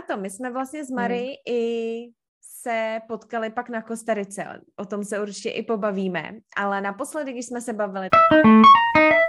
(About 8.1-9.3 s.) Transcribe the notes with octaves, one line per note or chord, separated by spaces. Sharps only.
E5
D#4
A3
C#6
A#5
D#4
E5